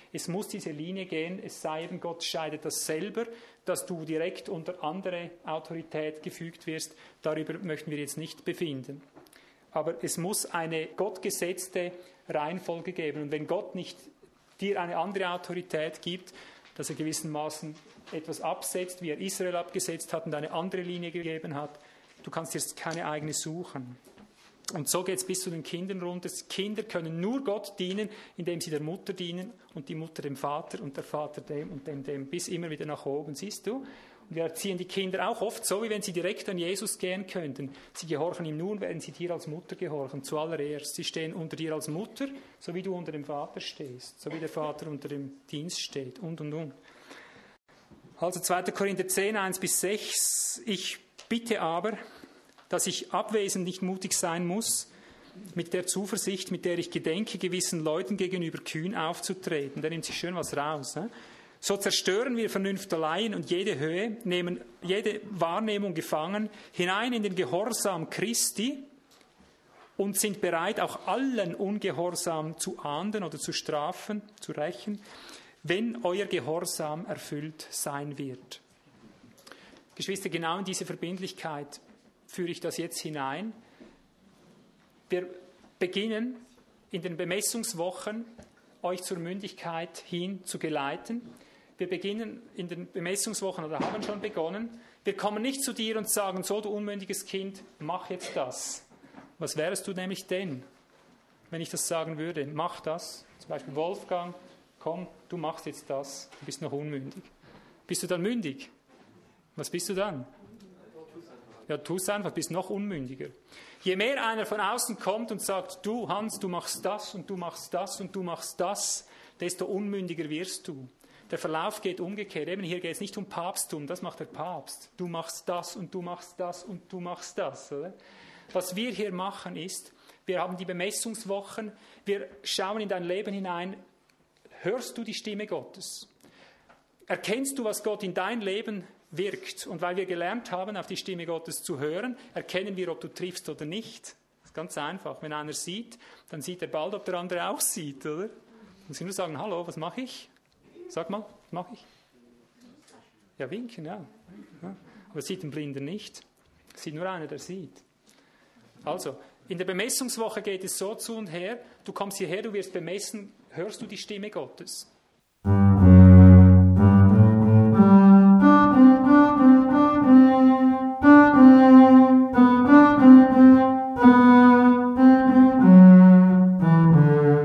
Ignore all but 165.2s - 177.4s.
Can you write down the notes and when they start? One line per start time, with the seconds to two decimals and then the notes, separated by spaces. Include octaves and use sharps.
165.45 G2
165.79 F#2
166.77 G2
167.10 A2
167.43 A2
167.76 G3
168.41 D4
168.74 C4
169.06 D4
169.39 C4
169.72 D4
170.05 C4
171.03 D4
171.36 C4
172.34 B3
172.67 D4
173.00 C4
173.33 C4
173.98 B3
174.97 C4
175.29 C4
175.62 F#3
176.61 E3
176.94 D3